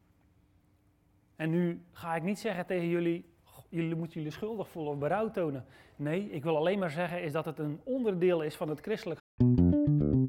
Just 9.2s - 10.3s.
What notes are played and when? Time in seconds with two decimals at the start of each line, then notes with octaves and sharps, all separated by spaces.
9.40 B2
9.58 F2
9.73 D4
9.87 D3
10.01 D2
10.13 C3